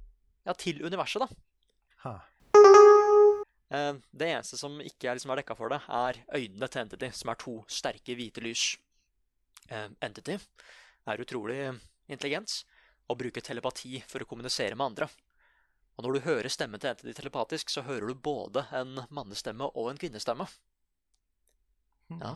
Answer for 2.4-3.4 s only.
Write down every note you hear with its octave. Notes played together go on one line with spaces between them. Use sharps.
G#4
G4
G#4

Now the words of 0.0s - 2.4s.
Ja, til universet, da. Ha.